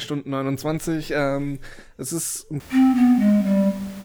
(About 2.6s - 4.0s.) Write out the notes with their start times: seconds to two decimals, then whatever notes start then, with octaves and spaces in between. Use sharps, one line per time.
2.72 C4
2.95 B3
3.19 G#3
3.43 G3